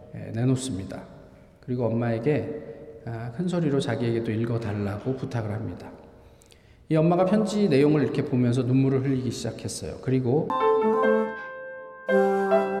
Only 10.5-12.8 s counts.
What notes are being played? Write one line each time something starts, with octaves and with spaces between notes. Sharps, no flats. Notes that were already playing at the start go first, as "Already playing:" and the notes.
Already playing: C4 A5
A4
A3 A4
C4
A3 C5
G3 C5
E5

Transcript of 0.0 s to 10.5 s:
내놓습니다. 그리고 엄마에게 아, 큰 소리로 자기에게 또 읽어달라고 부탁을 합니다. 이 엄마가 편지 내용을 이렇게 보면서 눈물을 흘리기 시작했어요. 그리고